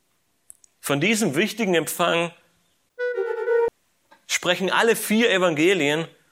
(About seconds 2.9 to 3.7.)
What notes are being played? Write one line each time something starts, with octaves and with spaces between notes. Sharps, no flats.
B4
G4 A#4
A4
A4 A#4
A#4 B4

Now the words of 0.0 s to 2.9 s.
Von diesem wichtigen Empfang